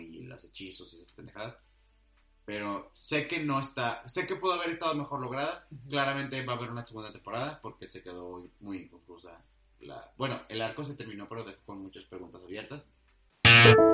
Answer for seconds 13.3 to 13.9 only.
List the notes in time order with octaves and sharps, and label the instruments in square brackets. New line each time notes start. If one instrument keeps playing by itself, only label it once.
[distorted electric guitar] A#2
[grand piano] A4
E4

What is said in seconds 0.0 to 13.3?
y los hechizos y esas pendejadas. Pero sé que no está, sé que pudo haber estado mejor lograda. Claramente va a haber una segunda temporada porque se quedó muy inconclusa. La, bueno, el arco se terminó pero dejó con muchas preguntas abiertas.